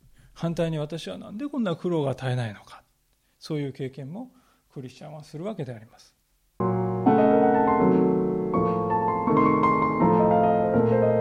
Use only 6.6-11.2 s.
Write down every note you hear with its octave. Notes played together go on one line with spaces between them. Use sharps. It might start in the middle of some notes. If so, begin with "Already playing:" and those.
Already playing: A#2 F#3 A#3 C6
C#3 A3 F#5
D#5
A#4
F#5
A5
C6
C3 D#3 F#3 A3
A2 F3 A#3 C#6
A5
C6
C3 D#3 A3 C#6
C6
C#6
C6
C6
A2 F3 A3 A#5
D#5
F5
D#5
C5
A#2 A3 A#4
C5
D#5